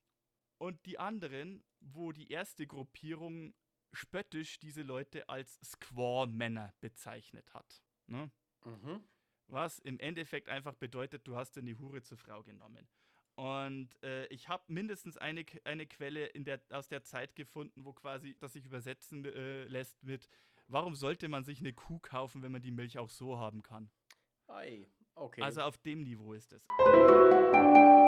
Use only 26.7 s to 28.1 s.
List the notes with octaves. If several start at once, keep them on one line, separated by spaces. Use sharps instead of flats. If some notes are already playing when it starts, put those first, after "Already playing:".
Already playing: B5
C5
B4
E4
F#4
F#5
D4 G5
G5